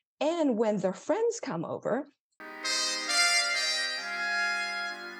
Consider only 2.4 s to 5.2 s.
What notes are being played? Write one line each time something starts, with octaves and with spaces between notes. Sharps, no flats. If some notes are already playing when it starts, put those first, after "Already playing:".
Already playing: G#3 B3 D#4 G4
C5 D#5
C4 G4 D5 F5
D#5 G5
G3 C4 F4 F5 G#5
G3 B3 D4 F4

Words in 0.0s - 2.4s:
And when their friends come over,